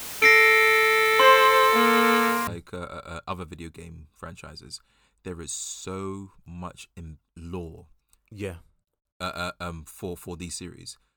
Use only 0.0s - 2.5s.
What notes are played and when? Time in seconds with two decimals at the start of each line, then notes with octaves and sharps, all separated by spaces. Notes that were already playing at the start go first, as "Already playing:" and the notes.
0.22 A4 A#6 C7 D7
1.20 C5 C6
1.73 A#3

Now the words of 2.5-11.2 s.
like uh, uh, uh, other video game franchises. There is so much in lore, yeah, uh, uh, um, for for these series